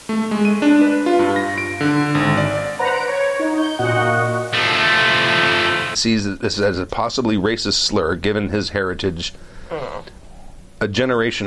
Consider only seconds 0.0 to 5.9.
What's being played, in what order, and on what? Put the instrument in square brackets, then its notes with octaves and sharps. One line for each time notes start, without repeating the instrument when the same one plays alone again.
[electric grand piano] A3
G#3
D#7
D4
B4
F4
G2
A#6
D7
D3
G#1
D5
[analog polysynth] B4 C5 F#5 A#5
D7
C#5
D#4
G6
A#2 F#4 D#5 F#5
[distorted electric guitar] F3 A3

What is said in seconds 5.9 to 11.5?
sees this as a possibly racist slur given his heritage hmm. A generation